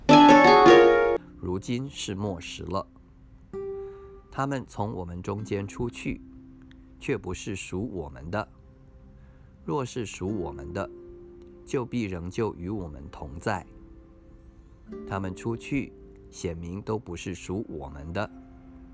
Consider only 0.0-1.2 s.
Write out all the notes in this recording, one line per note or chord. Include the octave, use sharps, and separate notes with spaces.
D4 E5 G#5
A4 C#5
F#4 G#4
F4 A#4 C#5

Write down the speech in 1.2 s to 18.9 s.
如今是末时了。他们从我们中间出去，却不是属我们的；若是属我们的，就必仍旧与我们同在。他们出去，显明都不是属我们的。